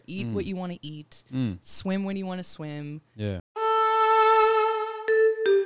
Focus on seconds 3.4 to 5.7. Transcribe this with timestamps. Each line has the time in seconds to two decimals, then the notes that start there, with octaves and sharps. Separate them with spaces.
3.58 A4
5.08 A4
5.46 G4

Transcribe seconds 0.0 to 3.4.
Eat what Mm. you want to eat, Mm. swim when you want to swim, Yeah.